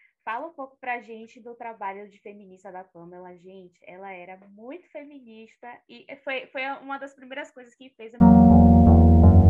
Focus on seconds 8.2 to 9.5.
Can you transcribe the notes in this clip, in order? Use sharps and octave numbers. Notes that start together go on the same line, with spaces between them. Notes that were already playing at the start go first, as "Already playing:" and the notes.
Already playing: E2 F#3 A#3
E2
E2
F#2